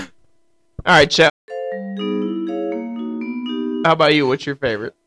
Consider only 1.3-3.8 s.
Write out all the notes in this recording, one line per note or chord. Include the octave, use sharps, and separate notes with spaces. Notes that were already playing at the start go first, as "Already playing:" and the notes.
A4 C5 F5
G3
B3 D#4 G#4
E4
G#4 C#5 F5
A#3
D#4 F#4
B3
D#4 G4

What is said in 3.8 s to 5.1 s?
How about you? What's your favorite?